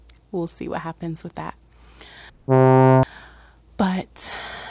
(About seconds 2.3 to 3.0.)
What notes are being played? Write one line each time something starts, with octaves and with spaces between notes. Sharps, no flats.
C3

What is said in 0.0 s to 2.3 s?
we'll see what happens with that.